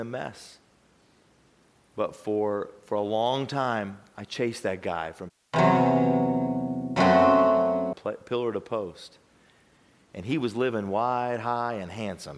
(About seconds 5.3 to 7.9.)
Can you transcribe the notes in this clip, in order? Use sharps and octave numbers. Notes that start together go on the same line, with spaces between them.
E2 C3 F#3
F#2 F#3 A3 C4 F#4